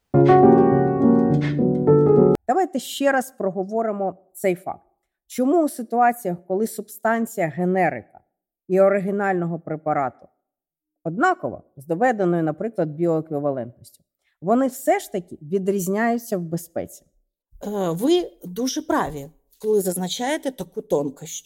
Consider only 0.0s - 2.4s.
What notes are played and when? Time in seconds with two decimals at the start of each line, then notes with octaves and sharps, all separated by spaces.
0.14 C#3 F4
0.29 F#4
0.43 F3 A#3 C#4 G4
0.57 G4
0.72 C#3
1.00 F3 A#3 C#4
1.30 D3
1.59 F#3 B3
1.87 D3 A4
2.06 G#4
2.17 F#3 B3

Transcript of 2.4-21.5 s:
Давайте ще раз проговоримо цей факт. Чому у ситуаціях, коли субстанція генерика і оригінального препарату однакова з доведеною, наприклад, біоеквівалентністю, вони все ж таки відрізняються в безпеці? Е, ви дуже праві, коли зазначаєте таку тонкость.